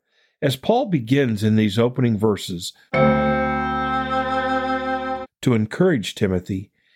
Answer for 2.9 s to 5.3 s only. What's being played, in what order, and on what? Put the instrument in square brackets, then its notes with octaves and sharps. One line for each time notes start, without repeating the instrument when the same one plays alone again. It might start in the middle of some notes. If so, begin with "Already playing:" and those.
[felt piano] D2 C5 C#7 [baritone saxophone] C4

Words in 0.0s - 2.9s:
As Paul begins in these opening verses